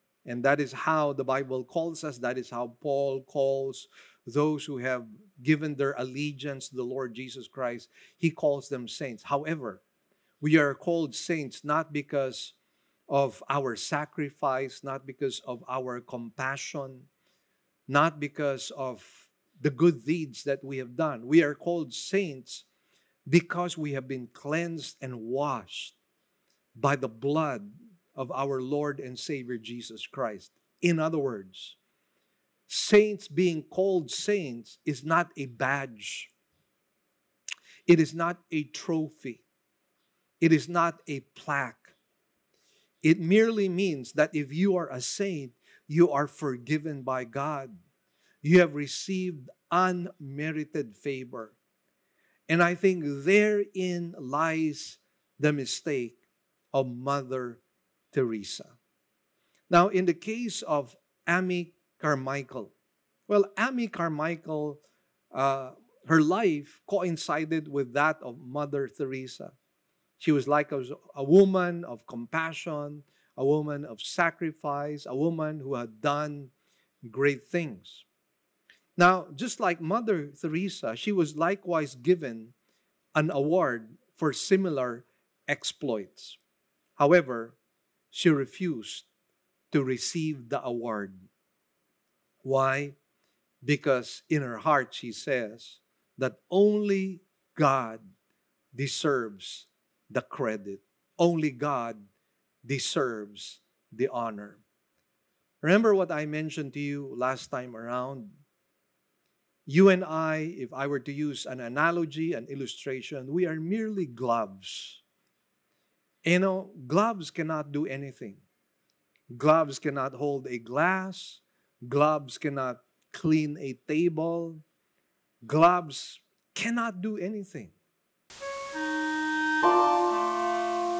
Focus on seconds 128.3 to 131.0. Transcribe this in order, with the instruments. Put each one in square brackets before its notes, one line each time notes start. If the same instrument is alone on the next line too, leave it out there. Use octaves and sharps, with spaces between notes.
[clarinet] C#5
D#4
[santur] F4 D5 C6 [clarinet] A5
[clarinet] A3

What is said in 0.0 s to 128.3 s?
And that is how the Bible calls us. That is how Paul calls those who have given their allegiance to the Lord Jesus Christ. He calls them saints. However, we are called saints not because of our sacrifice, not because of our compassion, not because of the good deeds that we have done. We are called saints because we have been cleansed and washed by the blood of our Lord and Savior Jesus Christ. In other words, saints being called saints is not a badge, it is not a trophy, it is not a plaque. It merely means that if you are a saint, you are forgiven by God. You have received unmerited favor. And I think therein lies the mistake of Mother Teresa. Now, in the case of Amy Carmichael, well, Amy Carmichael, uh, her life coincided with that of Mother Teresa. She was like a, a woman of compassion, a woman of sacrifice, a woman who had done great things. Now, just like Mother Teresa, she was likewise given an award for similar exploits. However, she refused to receive the award. Why? Because in her heart she says that only God deserves the credit. Only God deserves the honor. Remember what I mentioned to you last time around? You and I, if I were to use an analogy, an illustration, we are merely gloves. You know, gloves cannot do anything. Gloves cannot hold a glass. Gloves cannot clean a table. Gloves cannot do anything.